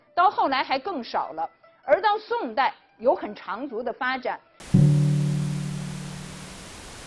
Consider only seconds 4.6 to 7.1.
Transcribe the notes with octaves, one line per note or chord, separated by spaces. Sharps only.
D3 F#3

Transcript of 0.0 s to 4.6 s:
到后来还更少了，而到宋代有很长足的发展。